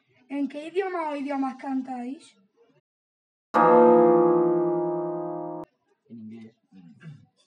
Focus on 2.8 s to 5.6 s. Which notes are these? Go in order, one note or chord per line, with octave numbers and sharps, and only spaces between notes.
E3 F3 A#3 D#4